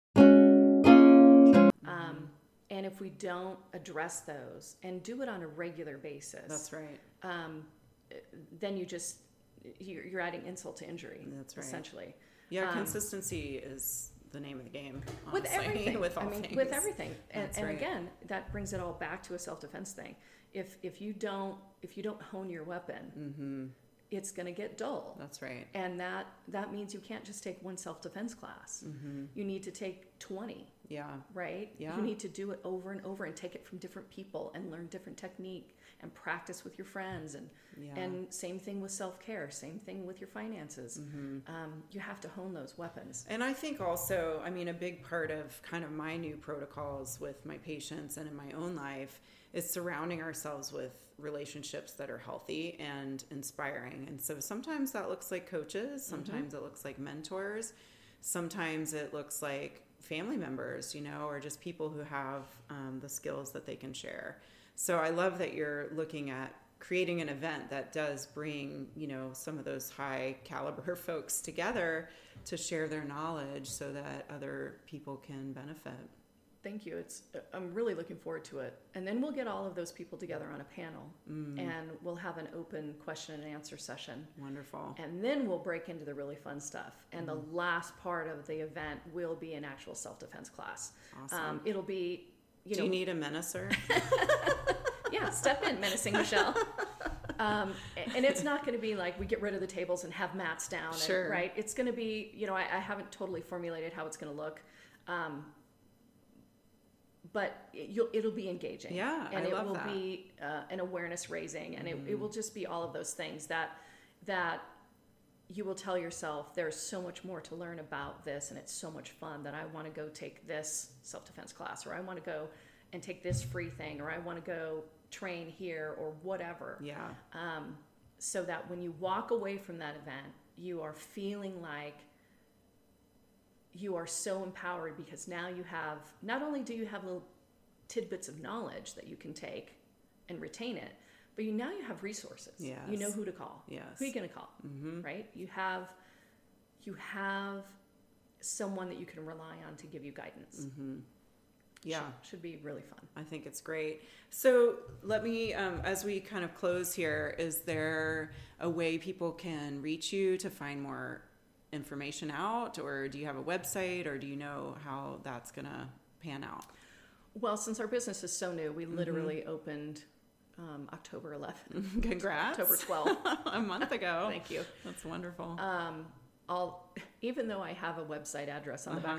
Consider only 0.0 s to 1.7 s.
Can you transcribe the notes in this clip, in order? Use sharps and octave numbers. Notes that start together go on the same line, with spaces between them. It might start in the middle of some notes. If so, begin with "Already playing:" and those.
G#3 C#4 F#4
A#3 C#4 F4 G#4 D#5
F3 G#3 C#4 G#4